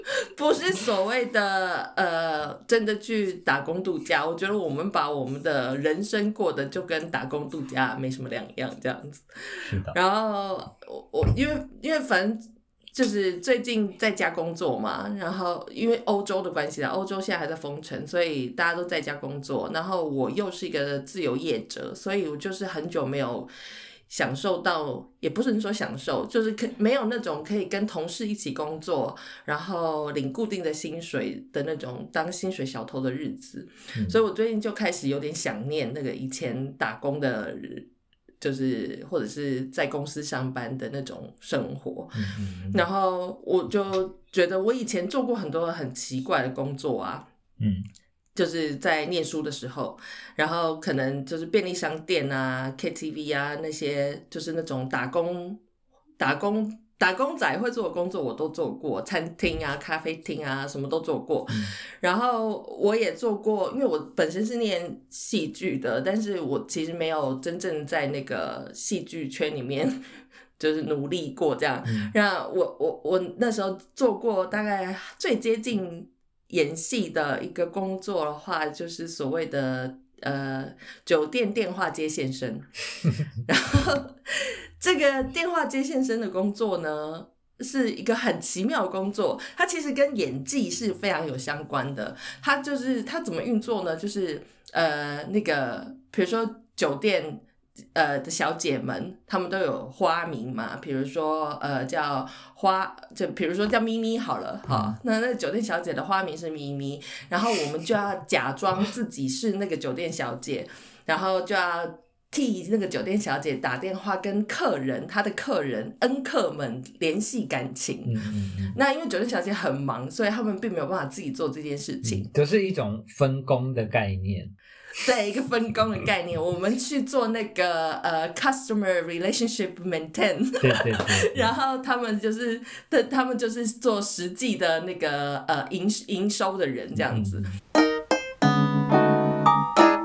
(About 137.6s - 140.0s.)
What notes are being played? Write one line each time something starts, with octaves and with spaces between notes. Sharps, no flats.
D#4 A#4
C5
D3 G#3 B3 C#4
A3 D#4 F#4
G#5 A#5 D6 D#6
G#3 D4 E4 G#4 G5 E6